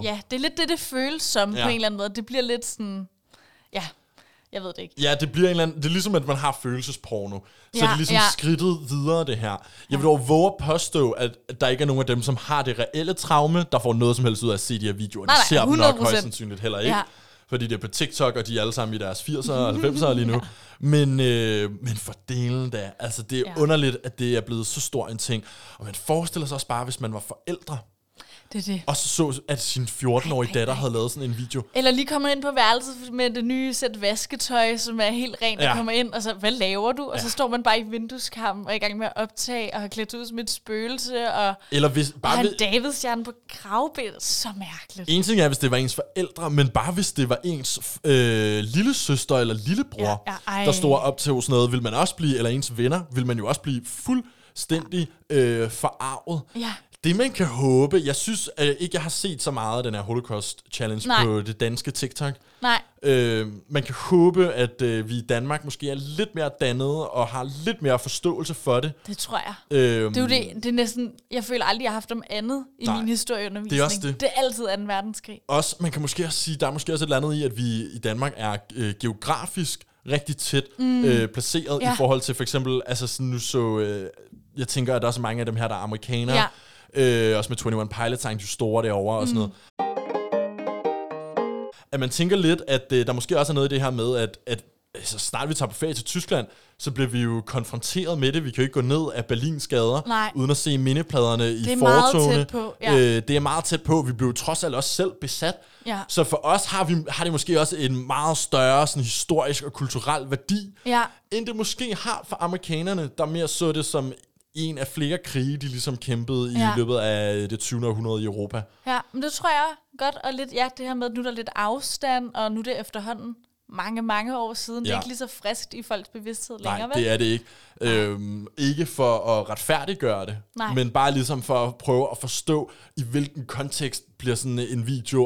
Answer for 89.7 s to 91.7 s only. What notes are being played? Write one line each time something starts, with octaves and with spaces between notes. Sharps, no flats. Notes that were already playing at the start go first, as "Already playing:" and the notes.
G#3 G4 A#4
G#4 C5
D#4 A#4
G#4 C5
G#3 A#4 D5
D#4
G#4 C5
D#4 G4 A#4
D#3
A#3 G#4 C5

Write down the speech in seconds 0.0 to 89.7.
ja, det er lidt det, det føles som Ja. ja. på en eller anden måde. Det bliver lidt sådan, ja, jeg ved det ikke. Ja, det bliver en eller anden, det er ligesom, at man har følelsesporno. Så ja, Ja, det er ligesom ja. ja. skridtet videre, det her. Jeg vil dog våge at påstå, at der ikke er nogen af dem, som har det reelle traume, der får noget som helst ud af at se de her videoer. Nej, de nej, ser dem nok 100%. højst sandsynligt heller ikke. Ja. Fordi det er på TikTok, og de er alle sammen i deres 80'ere og 90'ere lige nu. Men, øh, men for delen da, altså det er ja. Ja. underligt, at det er blevet så stor en ting. Og man forestiller sig også bare, hvis man var forældre, Det er det. og så så, at sin 14-årige Ej, ej, datter ej. havde lavet sådan en video. Eller lige kommer ind på værelset med det nye sæt vasketøj, som er helt rent, og Ja. kommer ind, og så, hvad laver du? Og Ja. så står man bare i vindueskampen og er i gang med at optage, og har klædt ud som et spøgelse, og Eller hvis, bare bare har en Davidsstjerne på kravbenet. Så mærkeligt. En ting er, hvis det var ens forældre, men bare hvis det var ens øh, lille søster eller lillebror, Ja, ja, ej. der stod op til sådan noget, vil man også blive, eller ens venner, vil man jo også blive fuldstændig øh, forarvet. Ja. Det man kan håbe, jeg synes øh, ikke, jeg har set så meget af den her Holocaust Challenge Nej. på det danske TikTok. Nej, Øh, man kan håbe, at øh, vi i Danmark måske er lidt mere dannede og har lidt mere forståelse for det. det tror jeg. Øh, Det er jo det, det er næsten, jeg føler aldrig, jeg har haft om andet i Nej, min historieundervisning. det er også det. Det er altid 2. verdenskrig. også, man kan måske også sige, der er måske også et eller andet i, at vi i Danmark er øh, geografisk rigtig tæt mm. øh, placeret ja. I forhold til for eksempel, altså sådan nu så, øh, jeg tænker, at der er også mange af dem her, der er amerikanere, ja. Øh, også med 21 Pilots, de store derovre og sådan noget,